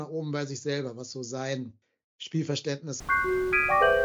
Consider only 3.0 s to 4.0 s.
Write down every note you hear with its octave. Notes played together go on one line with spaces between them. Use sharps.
C#6 F#6 G6 C7
F#4
D#6 F6 G#6 B6 D7 D#7
D5 F#5 G5 C#6 D6 A#6
G#4 B4 C5 E5 G6 F#7